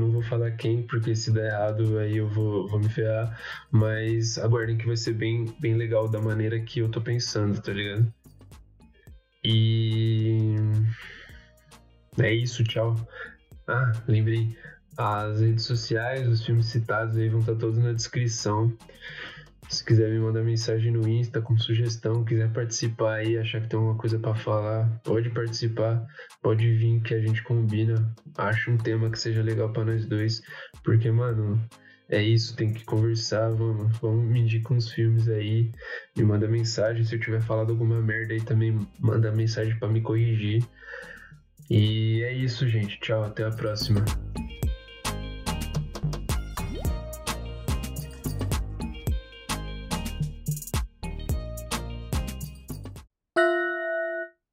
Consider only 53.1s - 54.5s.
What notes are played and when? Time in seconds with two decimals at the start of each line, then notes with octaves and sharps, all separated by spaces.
53.36 F4 E5 F#6 A#6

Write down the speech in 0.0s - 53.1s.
Não vou falar quem, porque se der errado aí eu vou, vou me ferrar. Mas aguardem que vai ser bem, bem legal da maneira que eu tô pensando, tá ligado? E. É isso, tchau. Ah, lembrei. As redes sociais, os filmes citados aí vão estar todos na descrição. Se quiser me mandar mensagem no Insta com sugestão, quiser participar aí, achar que tem alguma coisa para falar, pode participar, pode vir que a gente combina. Acha um tema que seja legal para nós dois, porque, mano, é isso, tem que conversar, vamos, vamos medir com os filmes aí, me manda mensagem, se eu tiver falado alguma merda aí também, manda mensagem para me corrigir. E é isso, gente. Tchau, até a próxima.